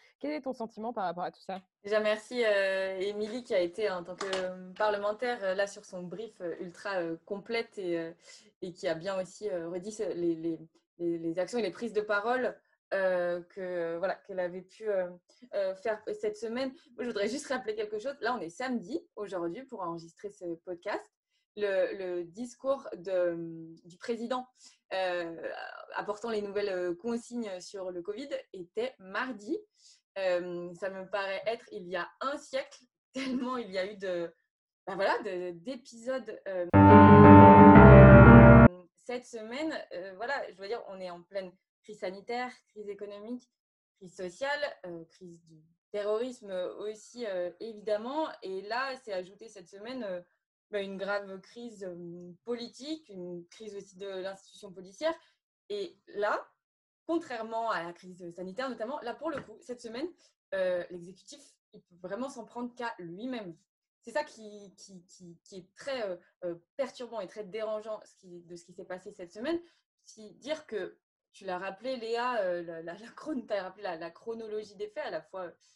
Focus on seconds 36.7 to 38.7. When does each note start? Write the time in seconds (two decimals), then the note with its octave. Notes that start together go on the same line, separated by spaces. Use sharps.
36.74 G2
36.90 G#3
37.07 D3
37.24 G2
37.41 G2
37.59 G#3
37.75 C2
37.92 G3
38.09 A#2
38.26 A#3